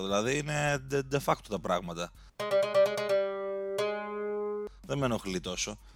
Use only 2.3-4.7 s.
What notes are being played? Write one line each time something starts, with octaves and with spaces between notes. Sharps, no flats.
G#3
G3
G#3
G3
G#3
G#3
G3
G#3